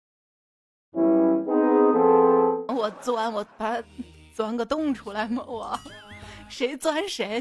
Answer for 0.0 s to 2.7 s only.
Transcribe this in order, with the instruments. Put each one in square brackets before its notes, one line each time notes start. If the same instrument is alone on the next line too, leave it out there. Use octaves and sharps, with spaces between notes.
[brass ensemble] F#2 E3 G3 B3 C#4 E4
B3 C4 D#4 G#4
F3 B3 C4 G#4 A4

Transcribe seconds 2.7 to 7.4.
我钻，我把钻个洞出来吗？我谁钻谁？